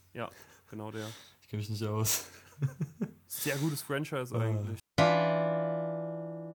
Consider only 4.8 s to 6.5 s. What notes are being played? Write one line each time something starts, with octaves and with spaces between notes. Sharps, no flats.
E3 D4 F4 F5 B5